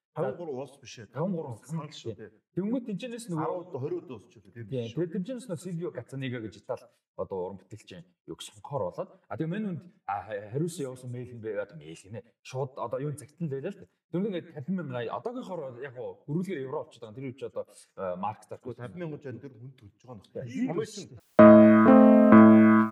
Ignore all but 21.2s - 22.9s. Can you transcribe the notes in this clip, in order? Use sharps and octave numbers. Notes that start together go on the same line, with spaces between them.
A2 D#5
A3 C4
A2